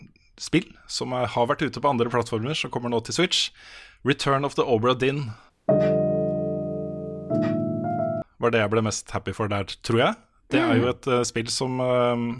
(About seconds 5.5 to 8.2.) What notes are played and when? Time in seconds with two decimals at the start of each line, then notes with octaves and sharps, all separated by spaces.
5.68 F2 D3 G3 D#5
7.30 A#1 G#2 D#3 E5
7.84 F5
7.98 E5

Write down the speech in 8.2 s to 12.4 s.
var det jeg ble mest happy for der, tror jeg. Det er jo et eh, spill som eh,